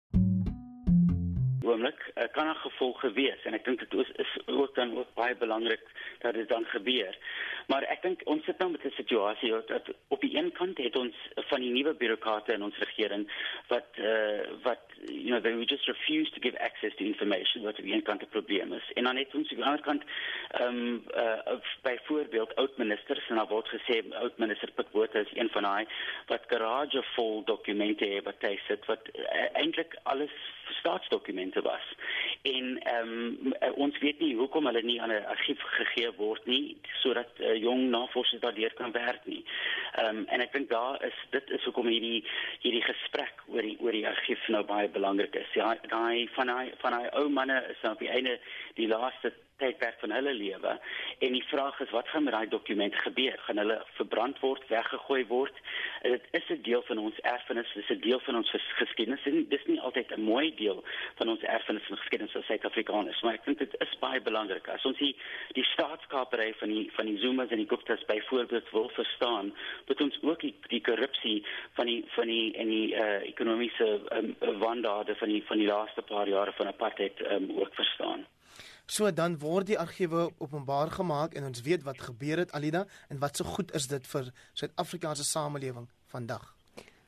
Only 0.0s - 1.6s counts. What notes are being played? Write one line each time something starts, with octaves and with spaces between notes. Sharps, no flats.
G#2 F#3
B3
F3
F2
C3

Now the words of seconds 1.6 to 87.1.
oomblik, uh, kan 'n gevolg gewees en ek dink dit is, is ook dan ook baie belangrik dat dit dan gebeur. Maar ek dink ons sit nou met 'n situasie dat op die een kant het ons van die nuwe bureaukrate in ons regering wat uh, wat you know they just refuse to give access to information wat die een kant 'n probleem is. En dan het ons die ander kant ehm um, uh, byvoorbeeld oud ministers en daar word gesê oud minister Pikbota is een van daai wat garage vol dokumente het wat hy sit wat uh, eintlik alles staatsdokumente was. En ehm um, ons weet nie hoekom hulle nie aan 'n argief gegee word nie sodat uh, jong navorsers daardeur kan werk nie. Ehm um, en ek dink daar is dit is hoekom hierdie hierdie gesprek oor die oor die argief nou baie belangrik is. Ja, daai van daai van daai ou manne is nou op die einde die laaste tydperk van hulle lewe en die vraag is wat gaan met daai dokumente gebeur? Gaan hulle verbrand word, weggegooi word? Dit is 'n deel van ons erfenis, dit is 'n deel van ons geskiedenis en dis nie altyd 'n mooi deel van ons erfenis en geskiedenis as Suid-Afrikaners, maar ek dink dit is baie belangrik. As ons die die staatskapery van die van die Zumas en die Guptas byvoorbeeld wil verstaan, moet ons ook die, die korrupsie van die van die en die uh, ekonomiese um, wandaarde van die van die laaste paar jare van apartheid um, ook verstaan. So dan word die argiewe openbaar gemaak en ons weet wat gebeur het Alida en wat so goed is dit vir Suid-Afrikaanse samelewing vandag.